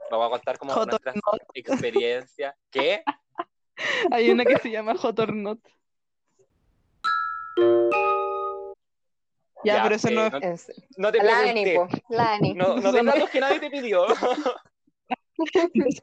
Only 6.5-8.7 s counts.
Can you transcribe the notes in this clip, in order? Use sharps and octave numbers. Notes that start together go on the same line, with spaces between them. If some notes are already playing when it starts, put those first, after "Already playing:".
E6 F6 G#6
F4 A#4 D5
G4 G#5 D#6 E7